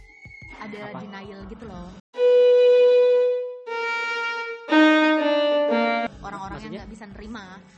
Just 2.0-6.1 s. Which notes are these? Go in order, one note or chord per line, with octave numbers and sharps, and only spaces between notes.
B4
A#4
D#4
D4
A#3